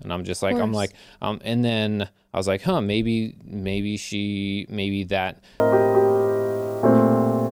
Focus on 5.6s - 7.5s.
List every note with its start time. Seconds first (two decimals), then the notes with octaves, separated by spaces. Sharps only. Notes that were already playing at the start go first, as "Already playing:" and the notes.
Already playing: A2 C4 A#4 D#5
5.72 G4
5.95 G4
6.83 A#2 A3 C4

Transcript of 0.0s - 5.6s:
And i'm just like i'm like um and then i was like huh maybe maybe she maybe that